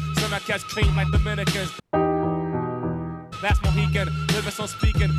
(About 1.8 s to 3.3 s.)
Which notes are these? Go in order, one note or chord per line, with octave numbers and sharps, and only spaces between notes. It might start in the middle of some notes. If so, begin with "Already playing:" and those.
E2 D#4 G4
E2
B2
E2